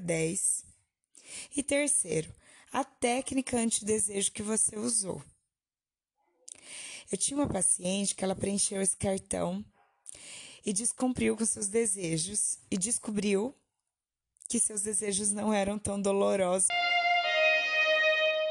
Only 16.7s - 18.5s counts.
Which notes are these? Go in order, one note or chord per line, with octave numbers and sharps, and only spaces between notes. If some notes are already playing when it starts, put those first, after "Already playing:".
Already playing: F5
D#5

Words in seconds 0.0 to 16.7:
10. E terceiro, a técnica antidesejo que você usou. Eu tinha uma paciente que ela preencheu esse cartão e descumpriu com seus desejos e descobriu que seus desejos não eram tão dolorosos